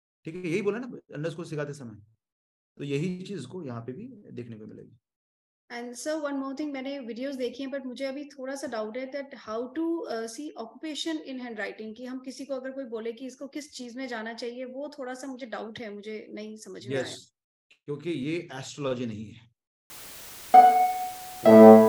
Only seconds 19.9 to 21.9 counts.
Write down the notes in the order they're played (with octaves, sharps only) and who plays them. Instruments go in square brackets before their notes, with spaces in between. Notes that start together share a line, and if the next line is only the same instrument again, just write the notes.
[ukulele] F#5
[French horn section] A2 [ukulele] E5